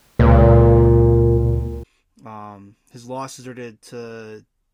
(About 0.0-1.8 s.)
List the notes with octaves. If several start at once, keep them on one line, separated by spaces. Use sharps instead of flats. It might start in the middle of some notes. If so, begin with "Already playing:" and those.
C#2 A#2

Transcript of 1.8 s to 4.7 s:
Um, his losses are to, to